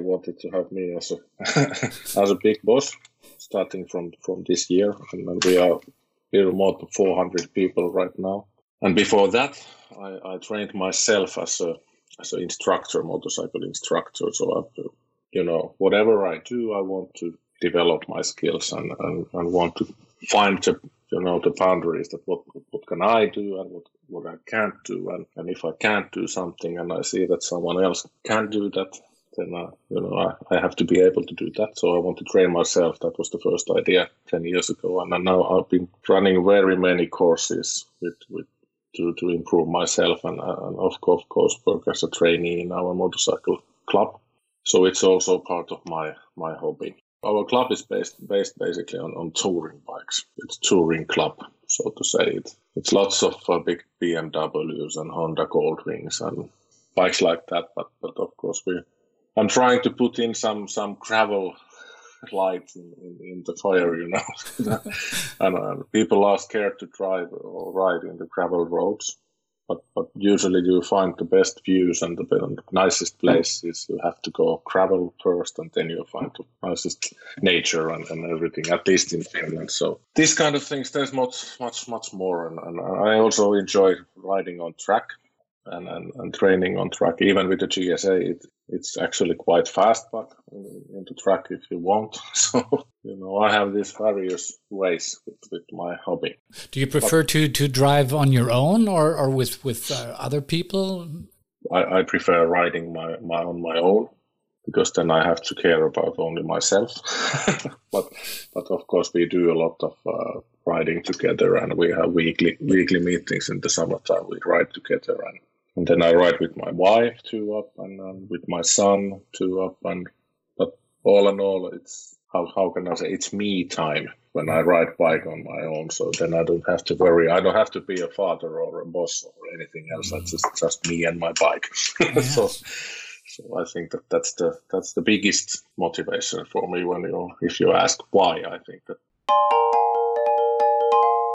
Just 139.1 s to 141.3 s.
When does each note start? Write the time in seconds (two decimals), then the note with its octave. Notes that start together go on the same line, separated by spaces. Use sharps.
139.29 D5 G#5 C6
139.51 A#4 G5 A#5
139.73 F5 G#5
139.95 A#4
140.16 D5
140.26 G#5
140.38 A#4
140.60 D5 G#5
140.81 A#4
140.92 G#5 C6
141.03 F5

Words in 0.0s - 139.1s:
wanted to have me as a as a big boss starting from from this year, and we are little more than 400 people right now. And before that, I, I trained myself as a as an instructor, motorcycle instructor. So I, you know, whatever I do, I want to develop my skills and, and, and want to find the you know the boundaries that what what can I do and what what I can't do. And, and if I can't do something and I see that someone else can do that then I, you know I, I have to be able to do that. So I want to train myself. That was the first idea 10 years ago. And now I've been running very many courses with, with to, to improve myself and, and of course, of course work as a trainee in our motorcycle club so it's also part of my my hobby our club is based based basically on, on touring bikes. It's touring club, so to say. It it's lots of uh, big BMWs and Honda Goldwings and bikes like that. But but of course we, I'm trying to put in some some gravel lights in, in, in the fire, you know. and uh, people are scared to drive or ride in the gravel roads but, but usually you find the best views and the, the nicest places. You have to go gravel first, and then you find the nicest nature and, and everything. At least in Finland. So these kind of things, there's much, much, much more. And, and I also enjoy riding on track and, and, and training on track. Even with the GSA, it, it's actually quite fast, but in the track if you want. So, you know, I have these various ways with, with my hobby. Do you prefer but, to, to drive on your own or, or with, with uh, other people? I, I prefer riding my, my on my own because then I have to care about only myself. but but of course we do a lot of uh, riding together, and we have weekly weekly meetings in the summertime. We ride together, and and then I ride with my wife two up and um, with my son two up and but all in all it's how how can I say? It's me time when I ride bike on my own. So then I don't have to worry. I don't have to be a father or a boss or anything else. It's just just me and my bike. Yes. so so I think that that's the that's the biggest motivation for me when you if you ask why I think that